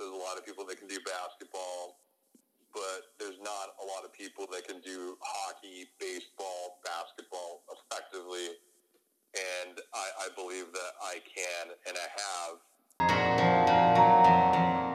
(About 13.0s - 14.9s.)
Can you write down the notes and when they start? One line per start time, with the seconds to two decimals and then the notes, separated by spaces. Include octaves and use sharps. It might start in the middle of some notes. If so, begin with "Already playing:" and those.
Already playing: F2 D#4 G#4
13.09 A#2 F#4
13.38 F3
13.67 A#2
13.95 F#3
14.24 F2
14.53 F2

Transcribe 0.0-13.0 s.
There's a lot of people that can do basketball, but there's not a lot of people that can do hockey, baseball, basketball effectively. And I, I believe that I can, and I have